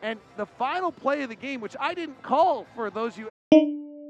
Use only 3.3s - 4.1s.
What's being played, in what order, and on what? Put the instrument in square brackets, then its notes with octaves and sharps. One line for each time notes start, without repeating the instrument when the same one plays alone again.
[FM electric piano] D4 D#4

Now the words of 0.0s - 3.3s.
And the final play of the game, which I didn't call for those of you,